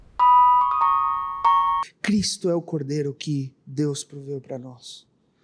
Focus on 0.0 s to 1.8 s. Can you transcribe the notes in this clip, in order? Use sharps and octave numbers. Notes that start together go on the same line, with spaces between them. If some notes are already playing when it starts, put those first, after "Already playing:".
B5 D#6
C#6
D#6
A#5 C#6
A#5 C#6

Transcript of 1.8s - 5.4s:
Cristo é o cordeiro que Deus proveu para nós.